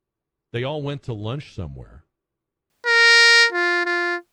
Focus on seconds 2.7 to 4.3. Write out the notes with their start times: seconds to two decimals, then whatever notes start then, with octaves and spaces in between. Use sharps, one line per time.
2.87 A#4
3.52 F4
3.86 F4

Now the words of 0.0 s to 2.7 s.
They all went to lunch somewhere.